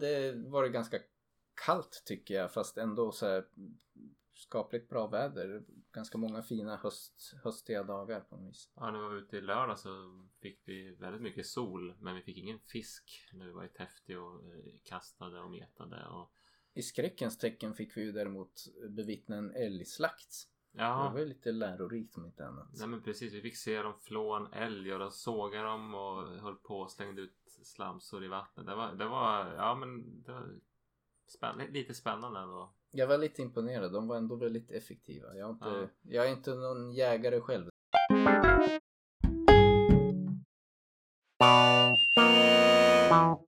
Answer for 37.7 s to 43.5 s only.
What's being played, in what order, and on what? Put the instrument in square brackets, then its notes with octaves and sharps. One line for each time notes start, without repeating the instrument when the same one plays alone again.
[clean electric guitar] F5 G5
[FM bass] G#3 [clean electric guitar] C4
[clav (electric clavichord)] G3 D4 A4
[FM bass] F#1 [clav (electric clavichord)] E4 F5 [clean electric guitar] F#4
[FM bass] D#4
[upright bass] E4
[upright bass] A1 G2 [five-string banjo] G#4
[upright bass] D3 F#3
[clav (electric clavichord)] B2 [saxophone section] B3 B4 D5 [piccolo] F7
[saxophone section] F2 B3 D#5 [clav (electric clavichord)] A#3
[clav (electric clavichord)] E3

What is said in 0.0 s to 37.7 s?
det var det ganska kallt tycker jag fast ändå så här skapligt bra väder. Ganska många fina höst, höstiga dagar på något vis. Ja, när vi var ute i lördag så fick vi väldigt mycket sol. Men vi fick ingen fisk när vi var i Täfti och eh, kastade och metade. Och... I skräckens tecken fick vi ju däremot bevittna en älgslakt. Det Ja, var ju lite lärorikt om inte annat. nej men precis. Vi fick se dem flå en älg och de sågade dem och höll på och slängde ut slamsor i vattnet. Det var, det var ja men det var spänn- lite spännande ändå. Jag var lite imponerad. De var ändå väldigt effektiva. Jag, inte, Ja. jag är inte någon jägare själv